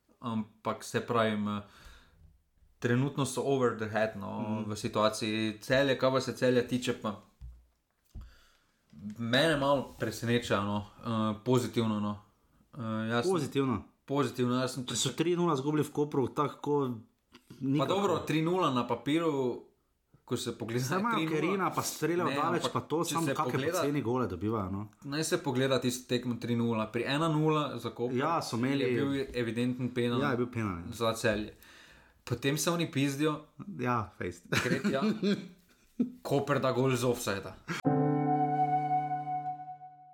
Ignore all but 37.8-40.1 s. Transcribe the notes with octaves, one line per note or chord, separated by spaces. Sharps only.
D3 C4 F#5